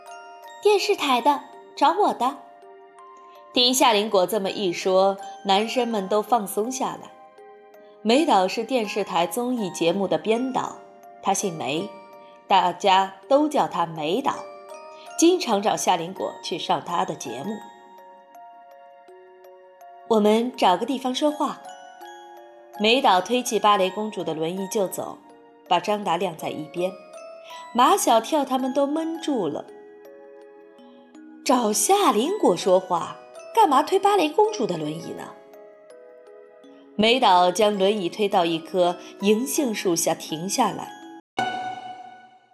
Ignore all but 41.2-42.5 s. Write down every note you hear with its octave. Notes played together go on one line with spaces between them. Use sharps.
F#5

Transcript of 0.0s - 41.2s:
电视台的，找我的。”听夏林果这么一说，男生们都放松下来。梅导是电视台综艺节目的编导，他姓梅，大家都叫他梅导，经常找夏林果去上他的节目。我们找个地方说话。梅导推起芭蕾公主的轮椅就走。把张达晾在一边，马小跳他们都闷住了。找夏林果说话，干嘛推芭蕾公主的轮椅呢？梅导将轮椅推到一棵银杏树下停下来，